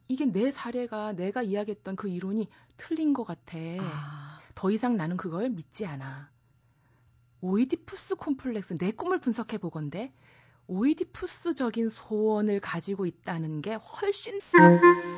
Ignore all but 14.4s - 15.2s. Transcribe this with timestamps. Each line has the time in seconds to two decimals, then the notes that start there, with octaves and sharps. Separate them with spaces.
14.54 F4
14.58 F3 D#4
14.83 F4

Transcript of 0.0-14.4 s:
이게 내 사례가 내가 이야기했던 그 이론이 틀린 것 같아. 아, 더 이상 나는 그걸 믿지 않아. 오이디푸스 콤플렉스 내 꿈을 분석해 보건데 오이디푸스적인 소원을 가지고 있다는 게 훨씬